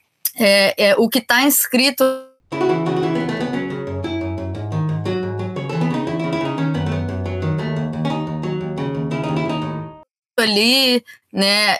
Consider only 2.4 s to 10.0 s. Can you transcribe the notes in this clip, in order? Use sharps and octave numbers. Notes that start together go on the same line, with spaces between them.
C#3 E4
F#4
E3 E4
C#3 F#4
F#4
E3 E4
C#2 B3
A3
C#2 B3
F#3 C#4
C#3
F#2
F#2 E4
F#2
F#2
G#2
D#3
G#2
F#3 F#4
G#2
F#3
C#3 C#5
E3 A4
B3
C#3 D#4
E2 E4
E4
C#3
E4
C#3 D#4
D#3 C#4
F#2 B3
A3
F#2 B3
F#2
F#3
D#3
D#2 A3
D#2
D#2
C#4
D#2 D#4
D#2
F#3
D#2
C#3
D#2
C#3 E4
D#2 D#4
E4
D#2 D#4
A2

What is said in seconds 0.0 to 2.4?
é, é o que está inscrito